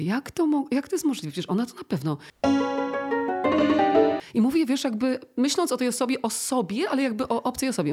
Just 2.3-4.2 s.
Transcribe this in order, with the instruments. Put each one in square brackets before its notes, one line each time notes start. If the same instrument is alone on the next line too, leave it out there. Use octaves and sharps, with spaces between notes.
[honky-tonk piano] C#4 [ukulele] B4
[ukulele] B4
B4
C#5
A#4
F#4
[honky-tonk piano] D4 [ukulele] C5
[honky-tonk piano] D#4
[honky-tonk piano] D4 [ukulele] C5
[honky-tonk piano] D#4
[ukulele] G4
[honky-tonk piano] E4 [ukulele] A4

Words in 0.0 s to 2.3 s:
Jak to, jak to jest możliwe? Przecież ona to na pewno.